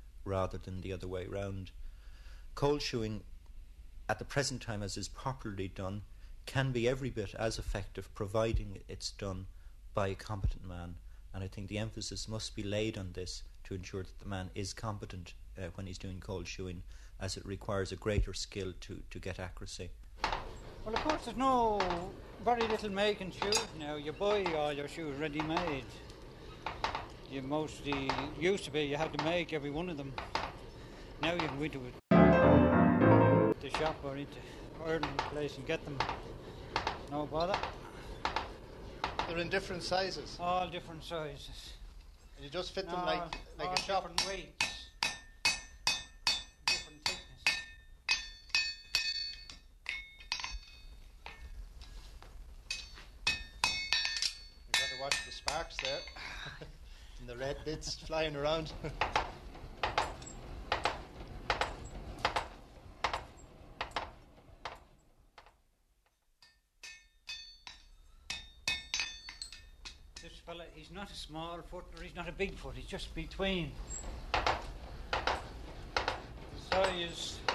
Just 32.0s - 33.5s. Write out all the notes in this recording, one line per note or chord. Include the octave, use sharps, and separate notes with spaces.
D2 D3 F3 E5
C5
E1 E2 D3 D5
G1 G2 F3
A1 A2 E3 C5
A#4
C5
E3 A3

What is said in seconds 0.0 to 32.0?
rather than the other way round. Cold shoeing, at the present time, as is popularly done, can be every bit as effective providing it's done by a competent man. And I think the emphasis must be laid on this to ensure that the man is competent uh, when he's doing cold shoeing, as it requires a greater skill to, to get accuracy. Well, of course, there's no very little making shoes now. You buy all your shoes ready made. You mostly used to be you had to make every one of them. Now you can go into